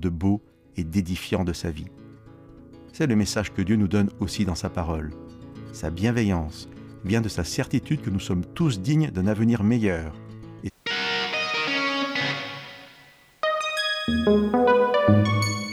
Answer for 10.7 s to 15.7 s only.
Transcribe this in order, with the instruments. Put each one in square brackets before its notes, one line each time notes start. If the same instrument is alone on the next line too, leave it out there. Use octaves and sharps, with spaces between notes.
[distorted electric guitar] A#4 F#5
D#5
A#4 D#5
C#4
C#3 B3
[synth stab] D#5
D#6
G#6
D#2
G#3
B3
B4
D5
G#2
C#6
C#7